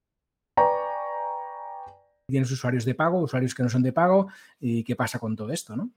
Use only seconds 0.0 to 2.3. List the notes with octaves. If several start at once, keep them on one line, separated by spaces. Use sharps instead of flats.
B4 D5 G5 G#5 A#5 C#6